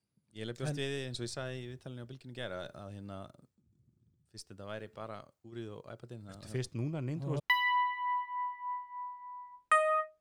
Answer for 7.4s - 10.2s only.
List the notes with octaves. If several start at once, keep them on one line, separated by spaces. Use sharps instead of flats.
B5
D#5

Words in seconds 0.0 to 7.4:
Ég hef bjóst En- við eins og ég sagði í viðtalinu á bylginu gera að hérna fyrst þetta væri bara úrið og iPadin það- fyrst núna í